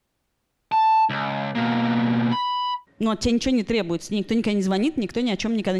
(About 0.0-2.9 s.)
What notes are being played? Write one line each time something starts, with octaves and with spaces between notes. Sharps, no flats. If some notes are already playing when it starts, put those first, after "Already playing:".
A5
C#2
B2 A#3
B5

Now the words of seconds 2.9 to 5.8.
Но от тебя ничего не требуется, никто никогда не звонит, никто ни о чем никогда